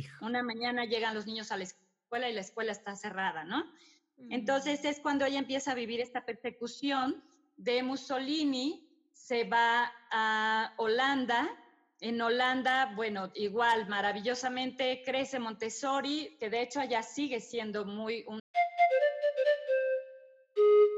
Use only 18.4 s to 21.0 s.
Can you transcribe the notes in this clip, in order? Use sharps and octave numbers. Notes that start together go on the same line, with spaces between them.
F5
F5
C5
D5
D5
C5
D5
C5
G#4